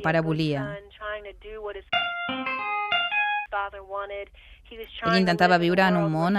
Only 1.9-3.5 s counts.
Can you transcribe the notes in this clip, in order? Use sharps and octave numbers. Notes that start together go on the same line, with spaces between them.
F5
C4
C5
G#4
F5
G#5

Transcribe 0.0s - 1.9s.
pare volia.